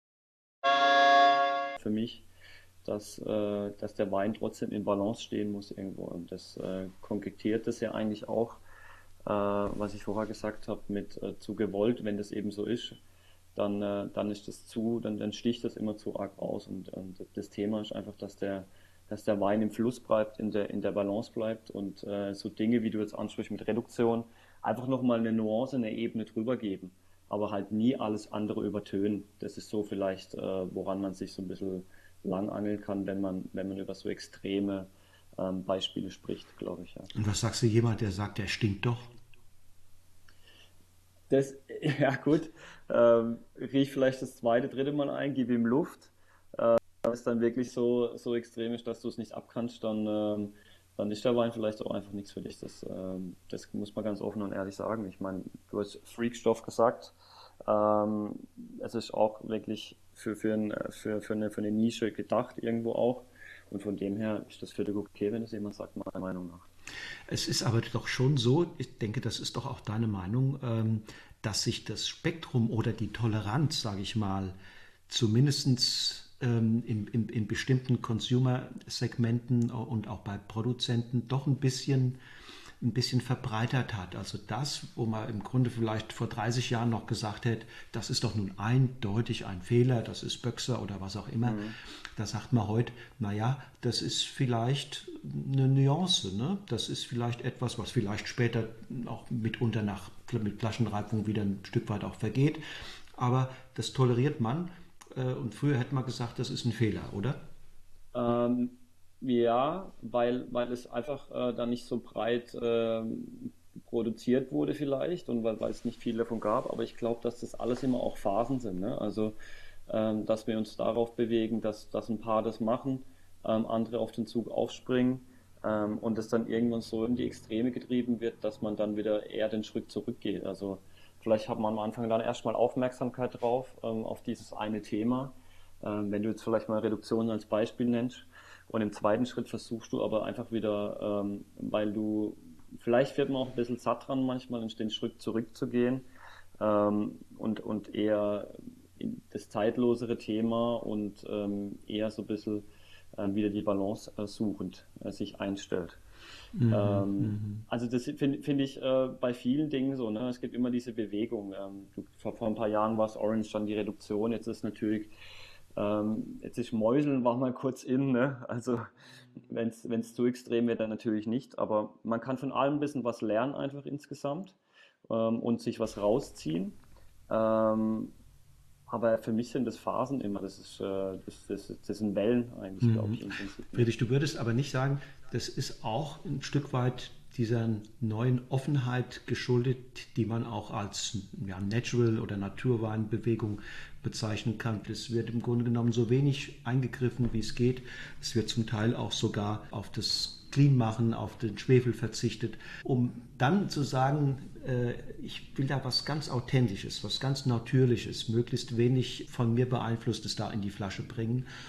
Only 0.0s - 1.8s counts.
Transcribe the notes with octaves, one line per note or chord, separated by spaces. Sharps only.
C#5 F5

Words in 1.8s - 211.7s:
für mich, dass, äh, dass der Wein trotzdem in Balance stehen muss irgendwo. Und das äh, konjunktiert das ja eigentlich auch, äh, was ich vorher gesagt habe, mit äh, zu gewollt, wenn das eben so ist, dann, äh, dann ist das zu, dann, dann sticht das immer zu arg aus. Und, und das Thema ist einfach, dass der, dass der Wein im Fluss bleibt, in der, in der Balance bleibt und äh, so Dinge, wie du jetzt ansprichst mit Reduktion, einfach nochmal eine Nuance, eine Ebene drüber geben, aber halt nie alles andere übertönen. Das ist so vielleicht, äh, woran man sich so ein bisschen langangeln kann, wenn man, wenn man über so extreme ähm, Beispiele spricht, glaube ich. Ja. Und was sagst du jemand, der sagt, der stinkt doch? Das, ja gut, ähm, riech vielleicht das zweite, dritte Mal ein, gib ihm Luft. Es dann wirklich so, so extrem ist, dass du es nicht abkannst, dann, ähm, dann ist der Wein vielleicht auch einfach nichts für dich. Das, ähm, das muss man ganz offen und ehrlich sagen. Ich meine, du hast Freakstoff gesagt. Ähm, es ist auch wirklich für, für, ein, für, für, eine, für eine Nische gedacht irgendwo auch. Und von dem her ist das völlig okay, wenn es jemand sagt, meiner Meinung nach. Es ist aber doch schon so, ich denke, das ist doch auch deine Meinung, ähm, dass sich das Spektrum oder die Toleranz, sage ich mal, zumindest ähm, in, in, in bestimmten Consumer-Segmenten und auch bei Produzenten doch ein bisschen ein bisschen verbreitert hat. Also das, wo man im Grunde vielleicht vor 30 Jahren noch gesagt hätte, das ist doch nun eindeutig ein Fehler, das ist Böxer oder was auch immer. Mhm. Da sagt man heute, naja, das ist vielleicht eine Nuance, ne? Das ist vielleicht etwas, was vielleicht später auch mitunter nach, mit Flaschenreifung wieder ein Stück weit auch vergeht. Aber das toleriert man. Äh, und früher hätte man gesagt, das ist ein Fehler, oder? Ähm, ja, weil, weil es einfach äh, dann nicht so breit äh, produziert wurde vielleicht und weil, weil es nicht viel davon gab, aber ich glaube, dass das alles immer auch Phasen sind. Ne? Also ähm, dass wir uns darauf bewegen, dass, dass ein paar das machen, ähm, andere auf den Zug aufspringen ähm, und es dann irgendwann so in die Extreme getrieben wird, dass man dann wieder eher den Schritt zurückgeht. Also vielleicht hat man am Anfang dann erstmal Aufmerksamkeit drauf, ähm, auf dieses eine Thema. Ähm, wenn du jetzt vielleicht mal Reduktion als Beispiel nennst und im zweiten Schritt versuchst du aber einfach wieder, ähm, weil du, vielleicht wird man auch ein bisschen satt dran manchmal, den Schritt zurückzugehen ähm, und, und eher das zeitlosere Thema und ähm, eher so ein bisschen äh, wieder die Balance äh, suchend äh, sich einstellt. Mhm, ähm, mhm. also das finde find ich äh, bei vielen Dingen so, ne? es gibt immer diese Bewegung. Ähm, du, vor, vor ein paar Jahren war es Orange dann die Reduktion, jetzt ist natürlich ähm, jetzt ist Mäuseln war mal kurz in, ne? also wenn es zu extrem wird, dann natürlich nicht, aber man kann von allem ein bisschen was lernen einfach insgesamt ähm, und sich was rausziehen. Ähm, aber für mich sind das Phasen immer, das, ist, äh, das, das, das sind Wellen eigentlich, mhm. glaube ich, im Prinzip. Friedrich, du würdest aber nicht sagen, das ist auch ein Stück weit dieser neuen Offenheit geschuldet, die man auch als ja, Natural- oder Naturweinbewegung bezeichnen kann. Es wird im Grunde genommen so wenig eingegriffen, wie es geht. Es wird zum Teil auch sogar auf das clean machen, auf den Schwefel verzichtet, um dann zu sagen, äh, ich will da was ganz Authentisches, was ganz Natürliches, möglichst wenig von mir beeinflusstes da in die Flasche bringen.